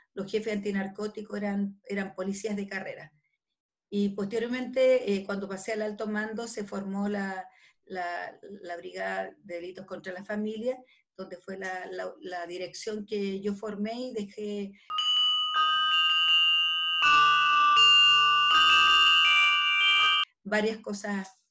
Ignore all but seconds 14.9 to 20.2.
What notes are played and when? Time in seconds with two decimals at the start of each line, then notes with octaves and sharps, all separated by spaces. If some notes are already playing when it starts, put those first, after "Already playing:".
Already playing: D#6
14.98 F#7
15.17 F#7
15.54 D#6 G6
15.91 F7
16.10 F#7
16.28 F7
17.02 D6 F#6 E7
17.77 F7
18.51 D#6 G6 F#7
18.70 E7
18.87 F7
19.07 F#7
19.25 D7
19.44 F#7
19.62 F7
19.81 G7
20.00 D#6 G6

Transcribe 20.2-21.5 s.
varias cosas